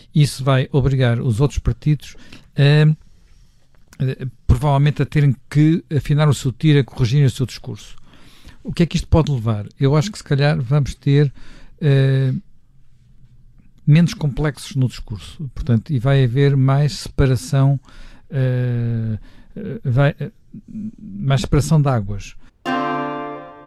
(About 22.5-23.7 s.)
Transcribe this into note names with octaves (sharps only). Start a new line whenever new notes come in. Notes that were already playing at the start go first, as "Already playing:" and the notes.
D3 C4 F4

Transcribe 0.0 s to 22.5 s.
isso vai obrigar os outros partidos a provavelmente a terem que afinar o seu tiro, a corrigir o seu discurso. O que é que isto pode levar? Eu acho que se calhar vamos ter uh, menos complexos no discurso, portanto, e vai haver mais separação, uh, vai, mais separação de águas,